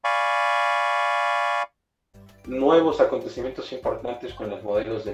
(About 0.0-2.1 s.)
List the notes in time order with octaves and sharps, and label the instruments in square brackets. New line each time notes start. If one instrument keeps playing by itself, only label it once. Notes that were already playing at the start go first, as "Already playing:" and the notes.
[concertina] D5 F5 G#5 B5 C#6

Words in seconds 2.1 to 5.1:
nuevos acontecimientos importantes con los modelos de